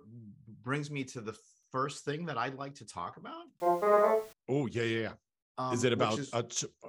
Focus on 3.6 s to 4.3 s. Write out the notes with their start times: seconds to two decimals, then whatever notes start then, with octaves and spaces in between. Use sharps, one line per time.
3.62 F3
3.82 G#3
3.93 G#3
4.03 A3